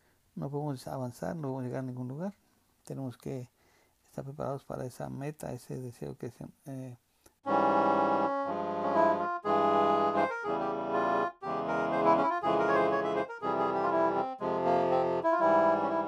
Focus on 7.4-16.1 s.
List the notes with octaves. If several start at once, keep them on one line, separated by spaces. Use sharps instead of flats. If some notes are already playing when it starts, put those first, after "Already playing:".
G#2 E3 G3 C#4
G2 F3 G#3
C#4
E4
F4
G2 E3 G#3 G#4
C5
A#4
E2 C#3 E3 G3 G#4
G4
F4
E2 C#3 E3 G#3 G4
A#4
C5
E4
C#4
E4
F4
F2 C#3 E3 G#3 G#4
A#4
C#5
C5
C#5
E5
C5
A#4
F2 C3 E3 G3 G#4
G#4
G4
F4
E4
C4
F2 C3 F3 G#3
A#3
C4
E4
F4
G#2 E3 G3 E4
C#4
E4